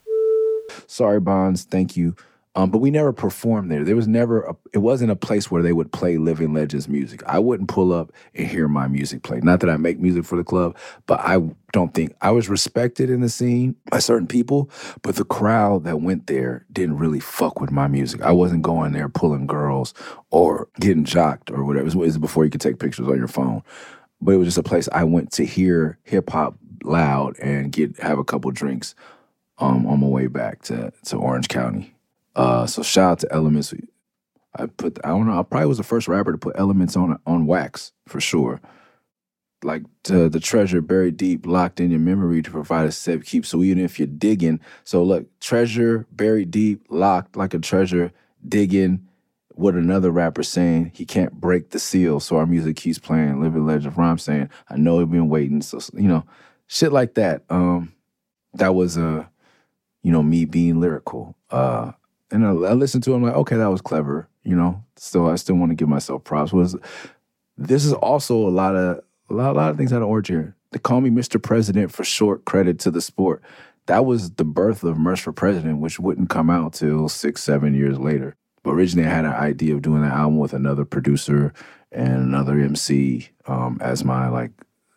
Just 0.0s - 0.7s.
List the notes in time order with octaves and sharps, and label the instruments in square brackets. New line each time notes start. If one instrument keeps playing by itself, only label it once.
[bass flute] A4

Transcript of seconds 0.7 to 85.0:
Sorry, Bonds. Thank you. Um, but we never performed there. There was never a, it wasn't a place where they would play Living Legends music. I wouldn't pull up and hear my music play. Not that I make music for the club, but I don't think I was respected in the scene by certain people, but the crowd that went there didn't really fuck with my music. I wasn't going there pulling girls or getting jocked or whatever. It was before you could take pictures on your phone. But it was just a place I went to hear hip hop loud and get have a couple drinks um, on my way back to, to Orange County. Uh, so shout out to Elements. I put I don't know. I probably was the first rapper to put Elements on on wax for sure. Like the treasure buried deep, locked in your memory to provide a safe keep. So even if you're digging, so look, treasure buried deep, locked like a treasure, digging. What another rapper saying he can't break the seal, so our music keeps playing. Living legend. Of Rhyme saying I know we've been waiting. So you know, shit like that. Um, that was a, uh, you know, me being lyrical. Uh, and I, I listened to him like, okay, that was clever. You know, still I still want to give myself props. Was this is also a lot of a lot, a lot of things out of Orange here. They call me Mr. President for short credit to the sport. That was the birth of Murs for President, which wouldn't come out till six, seven years later. But originally, I had an idea of doing an album with another producer and another MC um, as my like